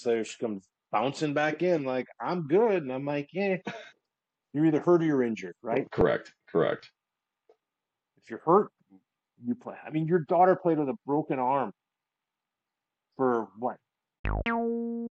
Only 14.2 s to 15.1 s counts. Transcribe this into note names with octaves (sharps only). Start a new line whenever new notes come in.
G#1
A#3